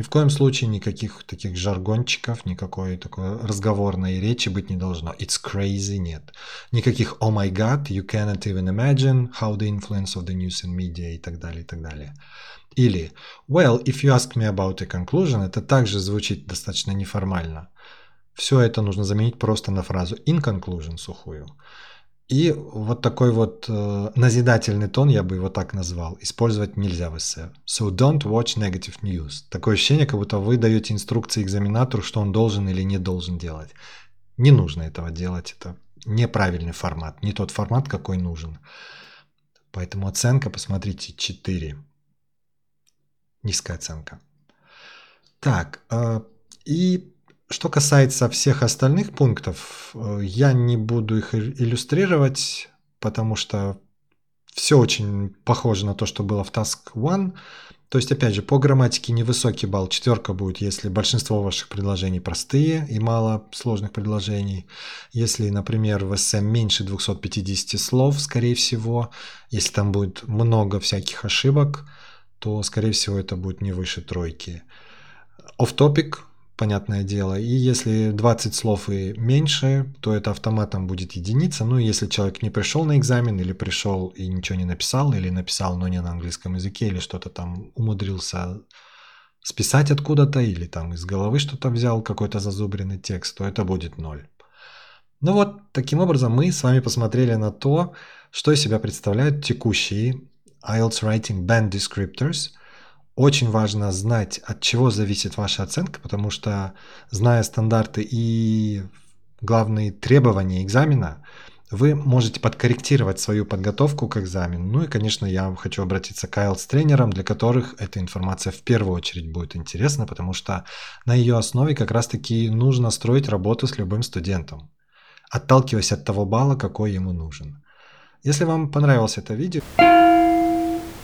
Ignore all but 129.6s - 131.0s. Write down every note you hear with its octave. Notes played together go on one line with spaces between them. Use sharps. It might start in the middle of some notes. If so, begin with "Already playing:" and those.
E4 F5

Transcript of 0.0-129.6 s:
в коем случае никаких таких жаргончиков, никакой такой разговорной речи быть не должно. It's crazy нет. Никаких oh my god, you cannot even imagine how the influence of the news and media и так далее, и так далее. Или well, if you ask me about a conclusion, это также звучит достаточно неформально. Все это нужно заменить просто на фразу in conclusion сухую. И вот такой вот э, назидательный тон, я бы его так назвал, использовать нельзя в эссе. So don't watch negative news. Такое ощущение, как будто вы даете инструкции экзаменатору, что он должен или не должен делать. Не нужно этого делать, это неправильный формат, не тот формат, какой нужен. Поэтому оценка, посмотрите, 4. Низкая оценка. Так, э, и что касается всех остальных пунктов, э, я не буду их иллюстрировать, потому что все очень похоже на то, что было в Task One. То есть, опять же, по грамматике невысокий балл, четверка будет, если большинство ваших предложений простые и мало сложных предложений. Если, например, в эссе меньше 250 слов, скорее всего, если там будет много всяких ошибок, то, скорее всего, это будет не выше тройки. Off-topic понятное дело. И если 20 слов и меньше, то это автоматом будет единица. Ну, если человек не пришел на экзамен, или пришел и ничего не написал, или написал, но не на английском языке, или что-то там умудрился списать откуда-то, или там из головы что-то взял, какой-то зазубренный текст, то это будет ноль. Ну вот, таким образом мы с вами посмотрели на то, что из себя представляют текущие IELTS Writing Band Descriptors– очень важно знать, от чего зависит ваша оценка, потому что, зная стандарты и главные требования экзамена, вы можете подкорректировать свою подготовку к экзамену. Ну и, конечно, я хочу обратиться к IELTS тренерам, для которых эта информация в первую очередь будет интересна, потому что на ее основе как раз-таки нужно строить работу с любым студентом, отталкиваясь от того балла, какой ему нужен. Если вам понравилось это видео